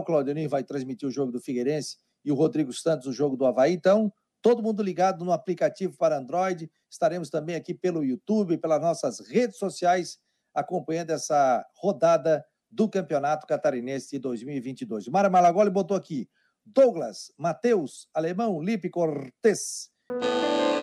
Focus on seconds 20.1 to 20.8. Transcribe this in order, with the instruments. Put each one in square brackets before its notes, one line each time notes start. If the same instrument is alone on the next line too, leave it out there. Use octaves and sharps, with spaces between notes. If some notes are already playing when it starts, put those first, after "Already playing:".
Already playing: [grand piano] B3
[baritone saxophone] A2 [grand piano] B3
[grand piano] D4
C5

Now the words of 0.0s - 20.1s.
O Claudionir vai transmitir o jogo do Figueirense e o Rodrigo Santos o jogo do Havaí. Então, todo mundo ligado no aplicativo para Android. Estaremos também aqui pelo YouTube, pelas nossas redes sociais, acompanhando essa rodada do Campeonato Catarinense de 2022. O Mara Malagoli botou aqui Douglas, Matheus, Alemão, Lipe Cortes,